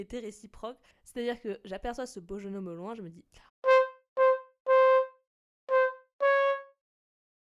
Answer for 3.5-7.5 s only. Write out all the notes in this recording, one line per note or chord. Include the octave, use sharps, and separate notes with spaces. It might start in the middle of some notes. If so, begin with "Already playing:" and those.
C5
C5
C5
C5
C#5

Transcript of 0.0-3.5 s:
était réciproque. C'est-à-dire que j'aperçois ce beau jeune homme au loin, je me dis,